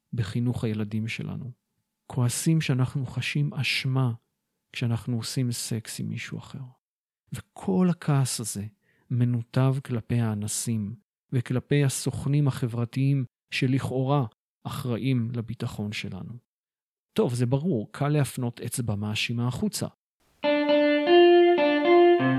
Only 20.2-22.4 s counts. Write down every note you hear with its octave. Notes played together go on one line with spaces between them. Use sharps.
D4
D4
F4
D4
F4
C3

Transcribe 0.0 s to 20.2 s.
בחינוך הילדים שלנו. כועסים שאנחנו חשים אשמה כשאנחנו עושים סקס עם מישהו אחר. וכל הכעס הזה מנותב כלפי האנסים וכלפי הסוכנים החברתיים שלכאורה אחראים לביטחון שלנו. טוב, זה ברור, קל להפנות אצבע מאשימה החוצה.